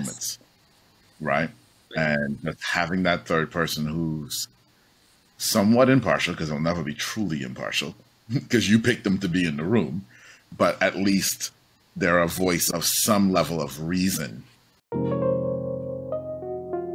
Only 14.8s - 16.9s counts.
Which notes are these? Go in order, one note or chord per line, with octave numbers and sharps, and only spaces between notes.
F2 C3 D#3 G#3 C4 A#4
C#5
C5
D#5
F#4
F4